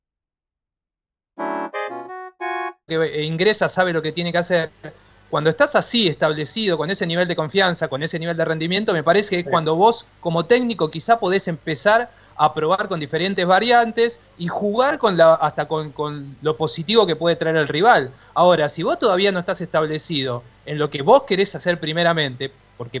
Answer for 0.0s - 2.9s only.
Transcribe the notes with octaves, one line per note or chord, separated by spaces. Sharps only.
F#3 A3 C#4 D4 E4
G#4 C5 D5 D#5 C6 D6
B2 C#4 F4
F#4
F4 F#4 G#5 C#6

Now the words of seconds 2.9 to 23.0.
que eh, ingresa sabe lo que tiene que hacer. Cuando estás así establecido, con ese nivel de confianza, con ese nivel de rendimiento, me parece que es cuando vos como técnico quizá podés empezar a probar con diferentes variantes y jugar con la, hasta con, con lo positivo que puede traer el rival. Ahora, si vos todavía no estás establecido en lo que vos querés hacer primeramente, porque